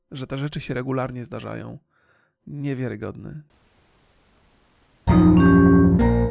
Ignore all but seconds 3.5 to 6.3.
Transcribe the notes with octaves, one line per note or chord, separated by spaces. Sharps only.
D#1 F#2 F3 D#4 A#5
C#4 G4
A#1 A#3 A#4 A#5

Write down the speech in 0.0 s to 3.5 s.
że te rzeczy się regularnie zdarzają. Niewiarygodne,